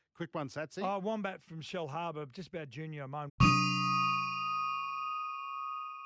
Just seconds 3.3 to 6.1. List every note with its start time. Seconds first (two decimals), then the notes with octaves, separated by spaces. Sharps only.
3.40 C3 F#3 D4 C#6 D#6 D#7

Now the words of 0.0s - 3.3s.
Quick one, Satsy. Oh, Wombat from Shell Harbour, just about Junior Amone.